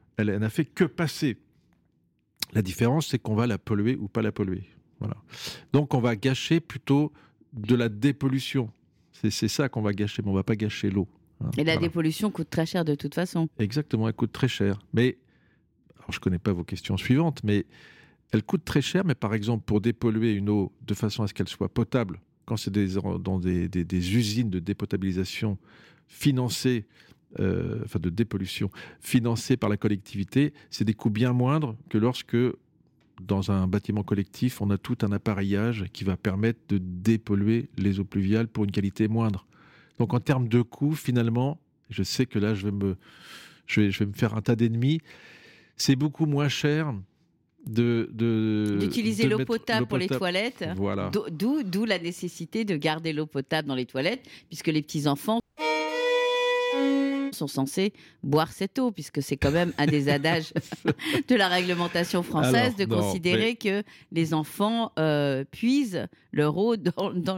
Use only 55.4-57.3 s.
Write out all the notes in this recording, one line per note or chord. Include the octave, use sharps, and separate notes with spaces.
D#4 A#4
B4
C#4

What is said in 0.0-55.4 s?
elle, n'a fait que passer. La différence, c'est qu'on va la polluer ou pas la polluer. Voilà. Donc, on va gâcher plutôt de la dépollution. C'est ça qu'on va gâcher, mais on va pas gâcher l'eau. Hein. Et la dépollution coûte très cher de toute façon. Exactement, elle coûte très cher. Mais, alors je connais pas vos questions suivantes, mais elle coûte très cher. Mais par exemple, pour dépolluer une eau de façon à ce qu'elle soit potable, quand c'est dans des, des, des, usines de dépotabilisation financées, euh, enfin de dépollution, financées par la collectivité, c'est des coûts bien moindres que lorsque dans un bâtiment collectif, on a tout un appareillage qui va permettre de dépolluer les eaux pluviales pour une qualité moindre. Donc en termes de coûts, finalement, je sais que là, je vais me, je vais, je vais me faire un tas d'ennemis. C'est beaucoup moins cher de d'utiliser l'eau potable pour les toilettes. Voilà. D'où d'où la nécessité de garder l'eau potable dans les toilettes puisque les petits enfants